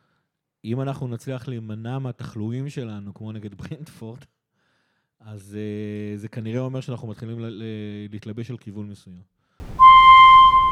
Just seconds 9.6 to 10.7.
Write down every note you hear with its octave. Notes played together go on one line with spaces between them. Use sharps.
C6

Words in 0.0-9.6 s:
אם אנחנו נצליח להימנע מהתחלואים שלנו, כמו נגד ברנדפורד, אז אה, זה כנראה אומר שאנחנו מתחילים להתלבש על כיוון מסוים.